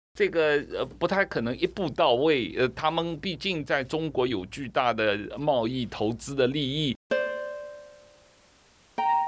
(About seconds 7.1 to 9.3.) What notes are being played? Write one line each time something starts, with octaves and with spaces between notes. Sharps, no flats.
C5 D5
G5 A#5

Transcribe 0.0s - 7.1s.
这个呃不太可能一步到位，呃，他们毕竟在中国有巨大的贸易投资的利益，